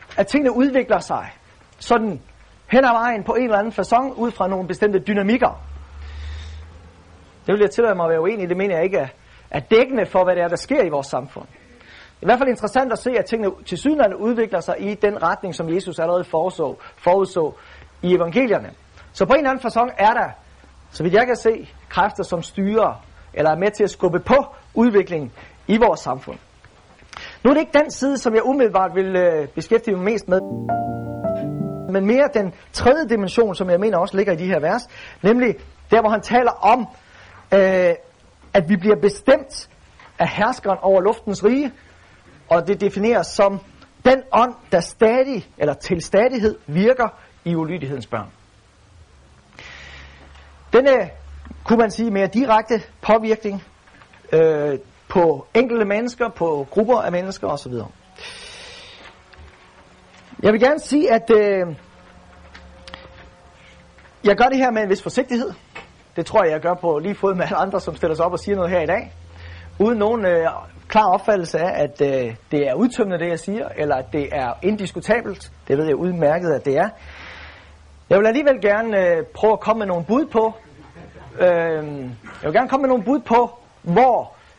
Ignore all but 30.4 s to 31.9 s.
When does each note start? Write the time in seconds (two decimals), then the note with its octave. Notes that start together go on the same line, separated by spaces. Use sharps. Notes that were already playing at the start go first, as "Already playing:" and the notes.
Already playing: G3 D4
30.50 A#2
30.69 D4 F5
30.87 A#2
31.06 D4
31.24 G3 E5
31.42 D3
31.60 G3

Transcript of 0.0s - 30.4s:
at tingene udvikler sig sådan hen ad vejen på en eller anden façon ud fra nogle bestemte dynamikker. Det vil jeg tillade mig at være uenig i, det mener jeg ikke er, er dækkende for, hvad det er, der sker i vores samfund. I hvert fald interessant at se, at tingene til synligheden udvikler sig i den retning, som Jesus allerede forudså, forudså i evangelierne. Så på en eller anden façon er der, så vidt jeg kan se, kræfter, som styrer eller er med til at skubbe på udviklingen i vores samfund. Nu er det ikke den side, som jeg umiddelbart vil øh, beskæftige mig mest med,